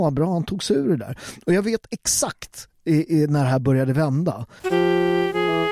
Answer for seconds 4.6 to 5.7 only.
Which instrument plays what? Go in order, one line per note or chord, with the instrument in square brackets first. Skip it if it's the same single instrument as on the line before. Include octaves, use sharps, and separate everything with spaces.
[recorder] F#4
[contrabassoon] F3 [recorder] G4
[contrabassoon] F3 [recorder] G#4
[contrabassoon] E3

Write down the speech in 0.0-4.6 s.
vad bra han tog sig ur det där. Och jag vet exakt i, i, när det här började vända.